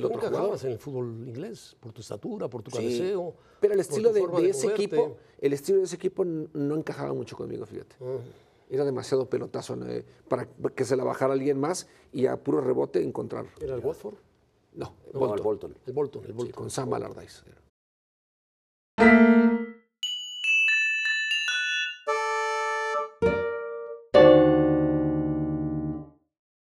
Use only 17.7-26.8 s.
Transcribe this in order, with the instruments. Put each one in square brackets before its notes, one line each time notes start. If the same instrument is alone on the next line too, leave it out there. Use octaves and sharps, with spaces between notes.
[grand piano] A3 A#3 B6
[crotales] F#7
E7
A6
A6
F7
F#6
[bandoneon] A4 D5
[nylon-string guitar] A#4 D5
D#2 D3 F#4 C5 D5